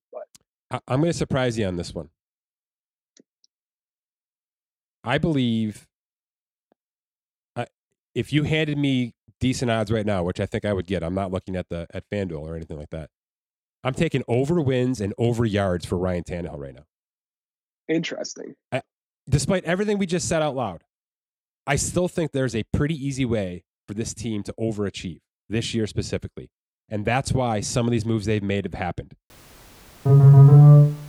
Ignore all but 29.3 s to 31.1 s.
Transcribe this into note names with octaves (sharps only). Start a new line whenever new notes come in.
C#3
C#3
C#3
D3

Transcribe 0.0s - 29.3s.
But I'm going to surprise you on this one. I believe if you handed me decent odds right now, which I think I would get, I'm not looking at the at FanDuel or anything like that. I'm taking over wins and over yards for Ryan Tannehill right now. Interesting. I, despite everything we just said out loud, I still think there's a pretty easy way for this team to overachieve this year specifically. And that's why some of these moves they've made have happened.